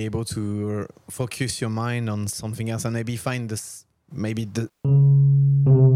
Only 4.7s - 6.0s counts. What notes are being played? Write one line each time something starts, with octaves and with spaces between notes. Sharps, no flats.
C#3
C3